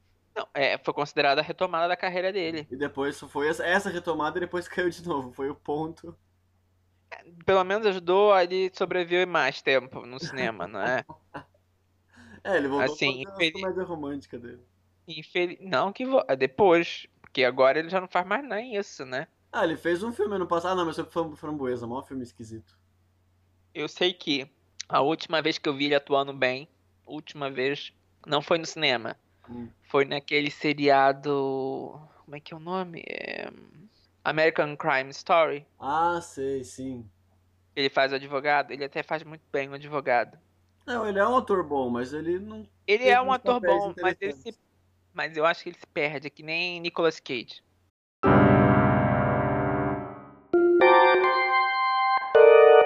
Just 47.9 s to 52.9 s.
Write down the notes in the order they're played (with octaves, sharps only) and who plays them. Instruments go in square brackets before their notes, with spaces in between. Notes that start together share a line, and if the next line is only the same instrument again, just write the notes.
[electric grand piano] C#2 G2 B2 C#4 G4 E6
[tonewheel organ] F4
F#4 C5 G5 A5 A#5 D6
G5 C6
A4 A#4 D5 D#5 F#5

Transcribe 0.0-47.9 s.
Não, é, foi considerada a retomada da carreira dele. E depois foi essa, essa retomada e depois caiu de novo. Foi o ponto. Pelo menos ajudou a ele sobreviver mais tempo no cinema, não é? é, ele voltou assim, a infeliz... comédia romântica dele. Infeliz... Não que vo... depois, porque agora ele já não faz mais nem isso, né? Ah, ele fez um filme ano passado. Ah, não, mas foi Framboesa, maior filme esquisito. Eu sei que a última vez que eu vi ele atuando bem, última vez, não foi no cinema. Hum. Foi naquele seriado. Como é que é o nome? É... American Crime Story. Ah, sei, sim. Ele faz o advogado, ele até faz muito bem o advogado. Não, ele é um ator bom, mas ele não. Ele é um ator bom, mas ele se mas eu acho que ele se perde, é que nem Nicolas Cage.